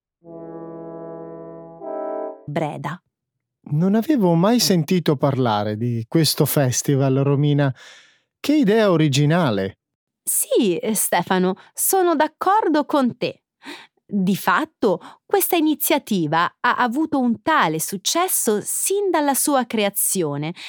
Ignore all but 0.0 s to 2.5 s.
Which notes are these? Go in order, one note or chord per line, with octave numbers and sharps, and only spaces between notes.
C#2 E3
A3 C#4 D#4 E4 G4 A4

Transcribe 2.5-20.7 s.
Breda. Non avevo mai sentito parlare di questo festival, Romina. Che idea originale! Sì, Stefano, sono d'accordo con te. Di fatto, questa iniziativa ha avuto un tale successo sin dalla sua creazione,